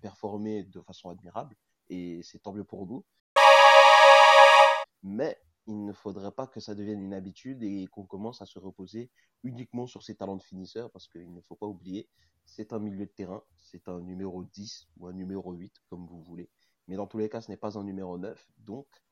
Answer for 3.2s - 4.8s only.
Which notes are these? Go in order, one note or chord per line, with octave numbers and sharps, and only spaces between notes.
C#5 D#5 G#5 A#5 B5 D6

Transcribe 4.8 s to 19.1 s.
Mais il ne faudrait pas que ça devienne une habitude et qu'on commence à se reposer uniquement sur ses talents de finisseur parce qu'il ne faut pas oublier, c'est un milieu de terrain, c'est un numéro 10 ou un numéro 8 comme vous voulez. Mais dans tous les cas, ce n'est pas un numéro 9. Donc,